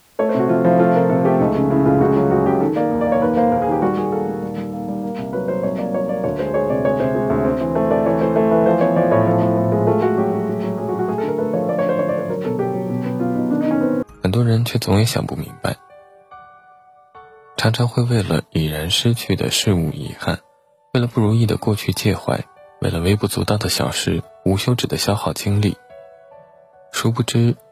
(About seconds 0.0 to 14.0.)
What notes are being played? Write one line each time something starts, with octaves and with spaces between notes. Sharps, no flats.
A3 C#5
C5
C3 F#4
F3 F4
F3 E4
A3 F4
C3 A#4
C3 A4
A3 G4
C#2 D#4
C#3
C#3 E4
C#2 F4
C#2 F#4
F#3 F4
C#2 F#4
C#2 G4
D#3 A4
A#3 D5
D#2
D5
A#3
C#5
D#2 B4
A#3 C5
D#2 A#4
G#4
D#3 G4
G3 F#4
G3 G#4
A#3 A4
G3
G3
G3
A#3
G3
A#3
C2
F#3 B4
F#3 C5
C2 C#5
A#3 D5
F#3 C#5
A#3 D5
D2 C#5
G#3 C5
G#3 C#5
C3 D5
G#3 C#5
C3 C5
G#3
D2
C4
E3
A3 C5
A3 D5
E3 C#5
A3 C5
A3 C5
E3 B4
F3 C5
B3 C#5
F3 D5
A2 C#5
F3 A4
A2
A2
G#3
A3 F4
A3 F#4
F#3 G4
F#3
F#3
F#3
F#3 G#4
F#4
F#3
F#4
A3 G#4
A4
D3 A#4
A3 B4
F3 C#5
A3 D5
C#5
D3 C5
D3 C#5
D5
D3
C5
F#3 A#4
B2 A4
B2 G4
F#3
B2
B3
B3 F4
B2 D#4
D#3 D4
D#4
D#3
C#4
B3 C4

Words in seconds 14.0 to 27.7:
很多人却总也想不明白。常常会为了已然失去的事物遗憾，为了不如意的过去介怀，为了微不足道的小事无休止的消耗精力。殊不知，